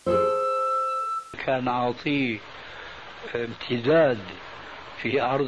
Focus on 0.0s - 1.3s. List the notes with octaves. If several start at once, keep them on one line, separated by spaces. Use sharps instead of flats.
G#4 A4 C5 E6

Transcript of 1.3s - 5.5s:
كان عاطيه امتداد في عرض